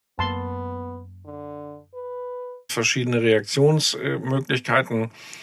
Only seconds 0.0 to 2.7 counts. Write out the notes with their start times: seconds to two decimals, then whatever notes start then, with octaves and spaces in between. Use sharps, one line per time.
0.19 F#2 A#3 B3 A5 C6
1.25 D3
1.94 B4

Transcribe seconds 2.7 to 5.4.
verschiedene Reaktionsmöglichkeiten.